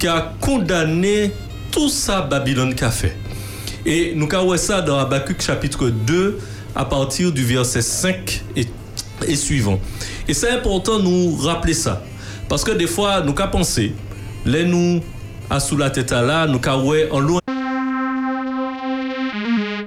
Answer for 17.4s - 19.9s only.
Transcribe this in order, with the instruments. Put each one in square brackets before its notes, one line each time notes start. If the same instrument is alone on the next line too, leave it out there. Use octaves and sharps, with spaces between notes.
[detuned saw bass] C4
G#3
A#3
G#3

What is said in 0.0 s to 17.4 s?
a condamné tout ça Babylone qu'a fait. Et nous avons ça dans Habakkuk chapitre 2 à partir du verset 5 et, suivant. Et c'est important de nous rappeler ça. Parce que des fois, nous qu'à penser, les nous à sous la tête là, nous qu'à ouais en l'eau